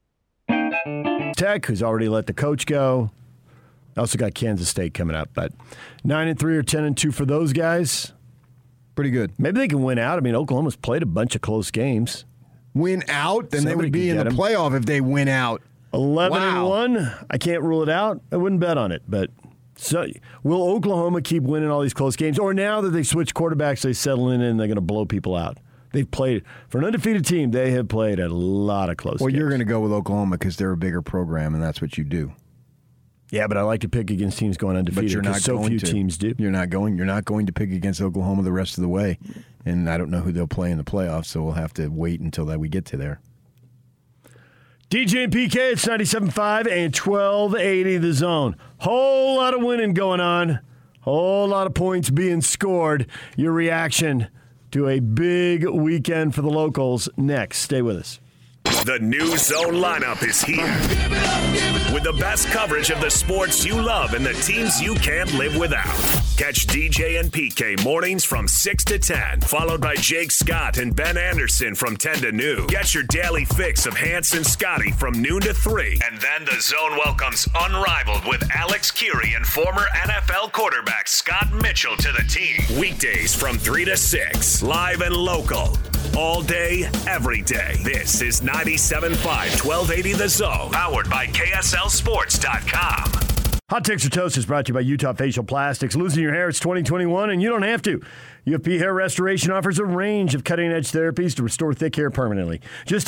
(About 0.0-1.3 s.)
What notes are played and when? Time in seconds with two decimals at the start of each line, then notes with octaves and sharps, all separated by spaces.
0.49 A#3 C#4 D#4 F5 G5
0.71 C5 E5 G#5
0.86 D3
1.05 D4 E4 F4
1.19 D3 C#4 E4 E5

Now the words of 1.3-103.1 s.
Tech, who's already let the coach go. Also got Kansas State coming up, but nine and three or ten and two for those guys. Pretty good. Maybe they can win out. I mean, Oklahoma's played a bunch of close games. Win out, then they would be in the the 'em. playoff if they win out. 11 Wow. and 1. I can't rule it out. I wouldn't bet on it, but so will Oklahoma keep winning all these close games or now that they switch quarterbacks they settle in and they're going to blow people out. They've played for an undefeated team, they have played a lot of close Well, games. you're going to go with Oklahoma because they're a bigger program, and that's what you do. Yeah, but I like to pick against teams going undefeated But you're not so going few to. teams do. You're not going. You're not going to pick against Oklahoma the rest of the way, and I don't know who they'll play in the playoffs. So we'll have to wait until that we get to there. DJ and PK, it's 97.5 and 1280 the zone. Whole lot of winning going on. Whole lot of points being scored. Your reaction to a big weekend for the locals next. Stay with us. The new zone lineup is here. With the best coverage of the sports you love and the teams you can't live without. Catch DJ and PK mornings from 6 to 10, followed by Jake Scott and Ben Anderson from 10 to noon. Get your daily fix of Hans and Scotty from noon to 3. And then the zone welcomes Unrivaled with Alex Kirry and former NFL quarterback Scott Mitchell to the team. Weekdays from 3 to 6, live and local. All day, every day. This is 97.5 1280 The Zone, powered by KSLSports.com. Hot Takes or Toast is brought to you by Utah Facial Plastics. Losing your hair, it's 2021, and you don't have to. UFP Hair Restoration offers a range of cutting edge therapies to restore thick hair permanently. Just